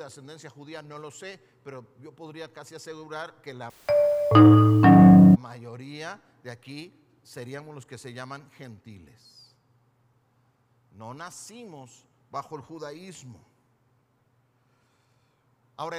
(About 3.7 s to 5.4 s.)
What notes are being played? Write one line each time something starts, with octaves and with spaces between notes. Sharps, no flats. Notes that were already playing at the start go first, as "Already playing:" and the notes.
D5
A2 D#4
D#3 F#3 C#4